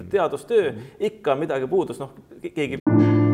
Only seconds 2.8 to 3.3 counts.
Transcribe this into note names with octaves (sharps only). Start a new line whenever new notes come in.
A2 F3 D4